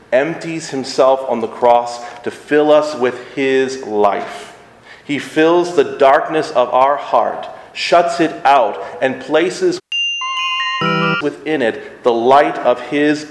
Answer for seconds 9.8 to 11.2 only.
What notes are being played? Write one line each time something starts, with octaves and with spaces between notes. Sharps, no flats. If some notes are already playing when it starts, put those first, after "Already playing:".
F7
C6
D#7 F#7
A#6
E3 G3 B4 E6 F6 D7
D6 F6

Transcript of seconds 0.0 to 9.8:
empties himself on the cross to fill us with his life. He fills the darkness of our heart shuts it out, and places